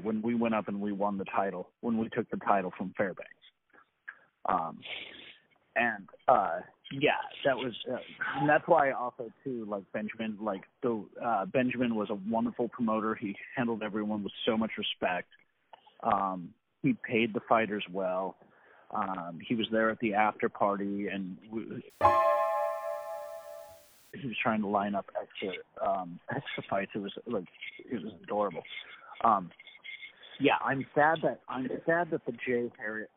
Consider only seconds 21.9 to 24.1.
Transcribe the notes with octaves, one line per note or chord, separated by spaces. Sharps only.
D5 E5 G#5 C6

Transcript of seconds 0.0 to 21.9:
when we went up and we won the title when we took the title from Fairbanks. Um, and uh, yeah, that was uh, and that's why also too like Benjamin like the uh, Benjamin was a wonderful promoter. He handled everyone with so much respect. Um, he paid the fighters well. Um, he was there at the after party, and we,